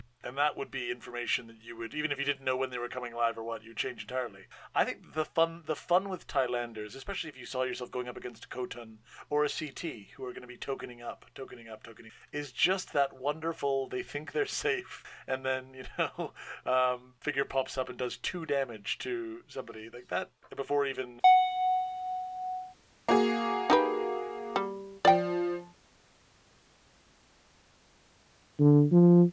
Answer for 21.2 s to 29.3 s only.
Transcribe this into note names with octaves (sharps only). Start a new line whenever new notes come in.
F#5
A#3 F#4 G#4
D#4 G4 B4
G3
F3 D5 G5
D3
F3